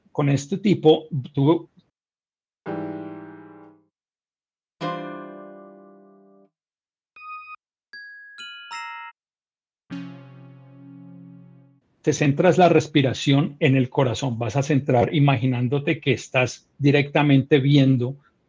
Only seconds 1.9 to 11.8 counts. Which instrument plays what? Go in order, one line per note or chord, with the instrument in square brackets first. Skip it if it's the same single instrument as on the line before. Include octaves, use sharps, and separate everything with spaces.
[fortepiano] G#2 E3 G3
[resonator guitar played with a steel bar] E3 G3 D4 F4 C5
[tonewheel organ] D#6
[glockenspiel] G#6
F6 D#7 F#7
A#5 E6 A#6 C7 E7
[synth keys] C3 F3 C#4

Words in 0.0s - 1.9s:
Con este tipo, tú